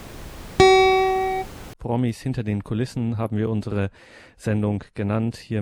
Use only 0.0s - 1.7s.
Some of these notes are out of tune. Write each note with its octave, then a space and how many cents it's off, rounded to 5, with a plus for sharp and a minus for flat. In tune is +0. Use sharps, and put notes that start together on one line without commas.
F#4 +40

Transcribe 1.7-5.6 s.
Promis hinter den Kulissen, haben wir unsere Sendung genannt, hier